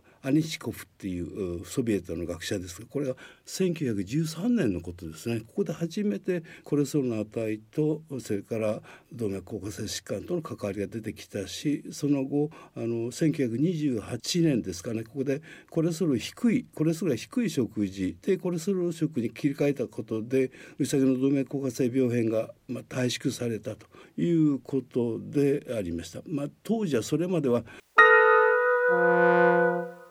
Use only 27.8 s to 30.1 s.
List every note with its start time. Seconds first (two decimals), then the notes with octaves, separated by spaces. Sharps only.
27.98 A4 B4 D#6 F6 A#6
28.91 F3